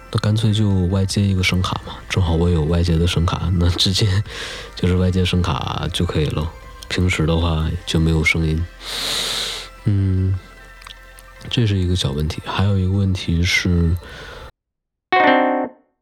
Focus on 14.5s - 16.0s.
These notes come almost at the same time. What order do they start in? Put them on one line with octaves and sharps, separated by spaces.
F#4 C5 D#4 D4 C4